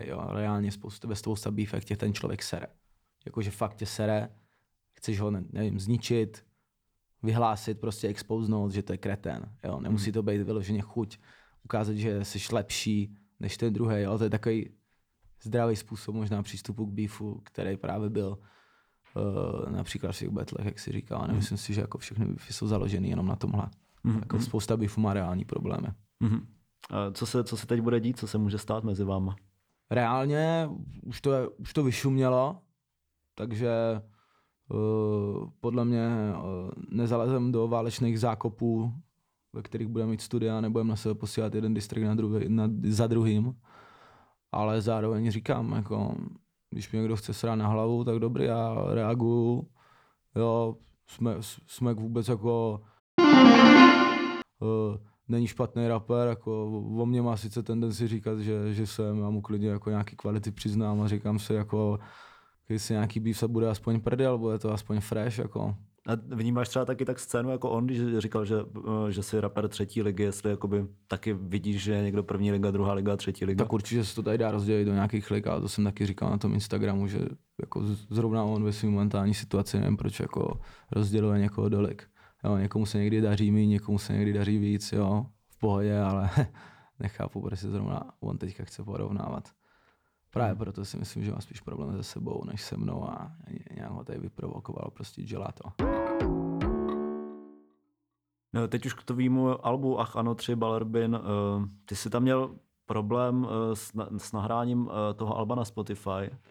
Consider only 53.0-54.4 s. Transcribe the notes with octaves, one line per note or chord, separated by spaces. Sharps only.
F4
D4
C4
A#3
C4
D4
F4